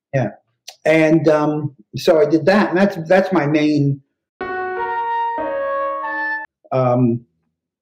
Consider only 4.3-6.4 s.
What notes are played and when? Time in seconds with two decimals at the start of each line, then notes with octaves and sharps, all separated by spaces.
4.41 F#4
4.77 A#4 A#5
5.38 D#4 C#5
6.03 A5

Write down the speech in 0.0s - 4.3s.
Yeah, and um, so I did that, and that's that's my main